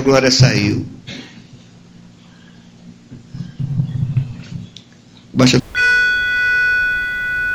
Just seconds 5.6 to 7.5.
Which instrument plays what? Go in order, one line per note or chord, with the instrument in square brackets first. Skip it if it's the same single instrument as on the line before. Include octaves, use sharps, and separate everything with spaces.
[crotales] F#6 B6 D#7